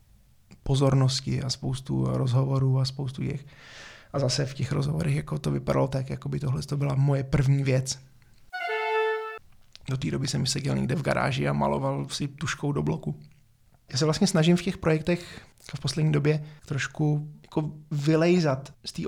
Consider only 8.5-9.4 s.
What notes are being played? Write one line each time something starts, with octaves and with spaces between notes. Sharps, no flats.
F#5
F5
A4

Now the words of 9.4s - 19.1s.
Do té doby jsem seděl někde v garáži a maloval si tuškou do bloku. Já se vlastně snažím v těch projektech v poslední době trošku jako vylejzat z té